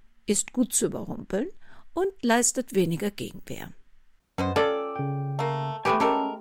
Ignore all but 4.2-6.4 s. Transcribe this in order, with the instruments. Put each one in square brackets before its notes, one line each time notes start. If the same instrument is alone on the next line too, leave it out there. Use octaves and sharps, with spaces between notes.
[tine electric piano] F#2 [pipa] B2 B3 C5
[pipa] C#4 F4 D5 [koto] A4 [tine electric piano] G5 D6 E6
[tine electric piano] C#3 G5
[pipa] A3 A#3
[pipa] C3 B4 G#5 [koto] A3 B3 G4
[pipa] G#3 A4 A#4 [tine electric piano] C#4 [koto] G4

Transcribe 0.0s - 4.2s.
ist gut zu überrumpeln und leistet weniger Gegenwehr.